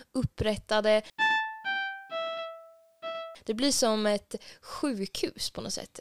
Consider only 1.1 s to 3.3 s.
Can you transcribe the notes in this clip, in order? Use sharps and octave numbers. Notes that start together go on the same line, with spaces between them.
A5
G5
E5
E5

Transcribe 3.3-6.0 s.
Det blir som ett sjukhus på något sätt.